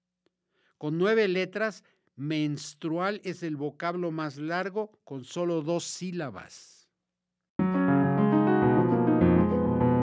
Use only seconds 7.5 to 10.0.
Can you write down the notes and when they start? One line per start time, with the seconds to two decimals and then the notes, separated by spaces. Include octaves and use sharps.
7.59 F#3
7.74 C#4
7.88 C#3
8.03 C#3
8.18 G#3
8.32 D#4
8.47 F#4
8.62 B2
8.77 F3
8.92 A#3
9.07 D#4
9.21 F2
9.36 G#3
9.51 B3
9.65 B2
9.80 B2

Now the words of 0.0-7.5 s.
Con nueve letras menstrual es el vocablo más largo con solo dos sílabas.